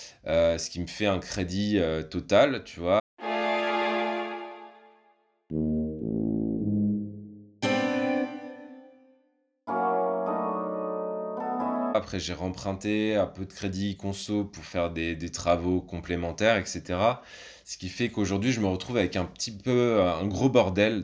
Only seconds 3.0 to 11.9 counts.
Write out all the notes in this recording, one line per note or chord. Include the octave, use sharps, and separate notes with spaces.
A3 F4 G#4 D5 F5
D#2
A1
G#2
B3 C4 D4 G5
F#3 A#3 C#4 E4
A3 D4 D#4 D#5
B3 A4
C#4 E4 D#5 E5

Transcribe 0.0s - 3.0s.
euh, ce qui me fait un crédit euh, total, tu vois.